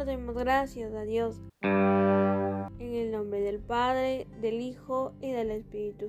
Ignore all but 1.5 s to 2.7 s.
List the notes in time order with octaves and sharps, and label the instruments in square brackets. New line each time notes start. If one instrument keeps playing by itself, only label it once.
[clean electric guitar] G2 [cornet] G3